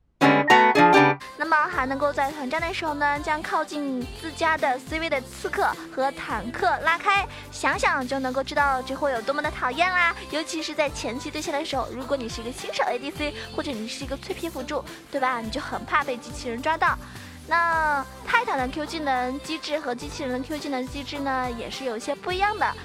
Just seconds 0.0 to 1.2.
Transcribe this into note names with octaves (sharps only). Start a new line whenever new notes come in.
D3 G3 G#3 B3 C#4 F#4
A3 B3 F#4 A#5
F3 D4 G#4
C#3 B3 D4 G4 G5